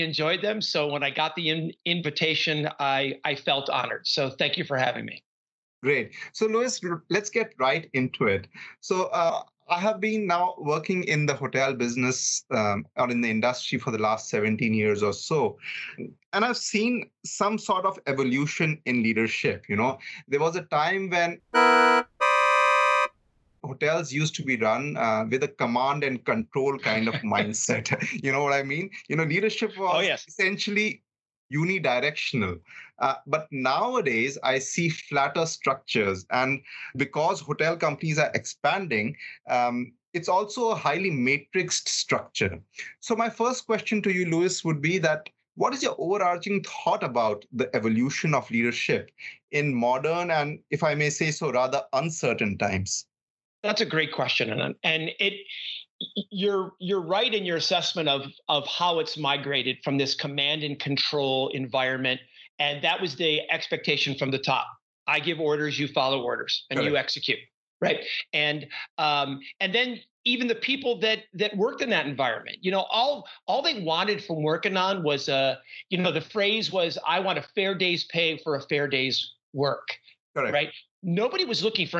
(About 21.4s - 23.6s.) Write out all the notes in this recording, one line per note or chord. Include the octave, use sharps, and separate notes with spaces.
B3 E4 A#4 F#6
C5 D5 B5 D#6